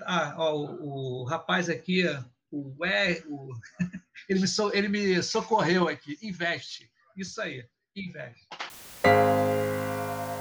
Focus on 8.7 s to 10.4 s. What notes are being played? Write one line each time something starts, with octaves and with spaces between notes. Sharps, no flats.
G#1 C4 G#4 F5 B6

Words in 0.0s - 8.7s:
Ah, ó, o, o rapaz aqui, o, o, ele, me so, ele me socorreu aqui. Investe. Isso aí investe.